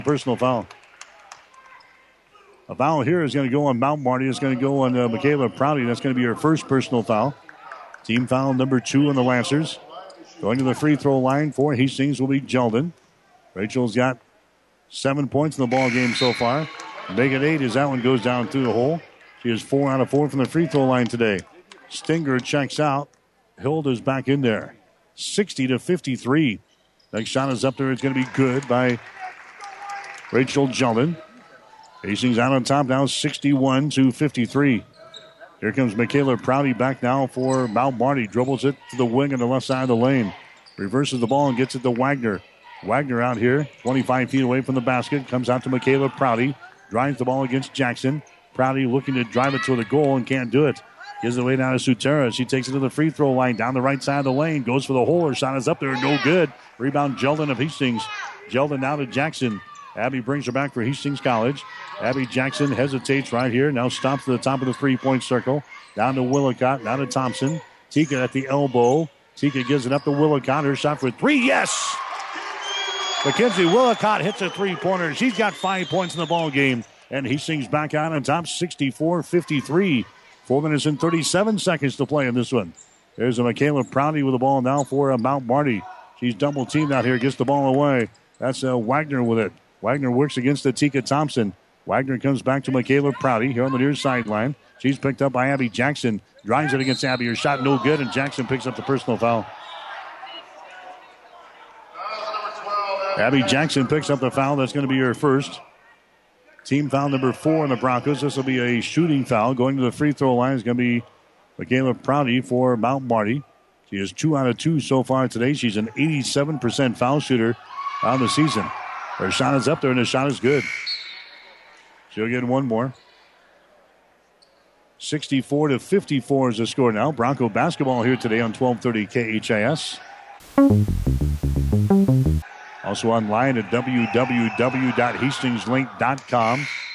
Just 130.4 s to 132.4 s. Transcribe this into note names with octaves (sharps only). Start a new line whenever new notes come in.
C#4
G#2
F1
C2
D2
C#2
C#2
G#2
G3
C3
D#2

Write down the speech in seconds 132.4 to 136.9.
Also online at www.hastingslink.com.